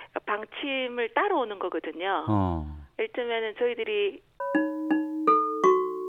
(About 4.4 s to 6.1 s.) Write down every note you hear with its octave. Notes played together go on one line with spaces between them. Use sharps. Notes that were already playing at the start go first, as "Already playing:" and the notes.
Already playing: C#5 B5
D#4
D#4
A4
F#4 C#6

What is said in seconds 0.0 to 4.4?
방침을 따라오는 거거든요. 어. 일테면은 저희들이